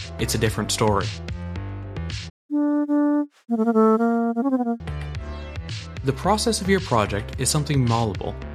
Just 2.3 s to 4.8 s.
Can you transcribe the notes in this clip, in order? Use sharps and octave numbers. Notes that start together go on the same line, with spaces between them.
D4
D4
A#3
A3
A#3
A3
A#3
A#3
C#4
C4
B3
A#3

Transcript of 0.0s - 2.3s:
it's a different story.